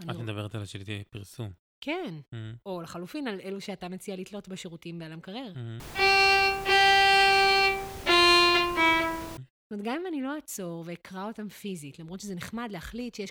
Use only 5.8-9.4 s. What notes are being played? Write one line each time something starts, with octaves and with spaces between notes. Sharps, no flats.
G4
G4
F4
E4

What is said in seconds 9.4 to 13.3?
זאת אומרת, גם אם אני לא אעצור ואקרא אותם פיזית, למרות שזה נחמד להחליט שיש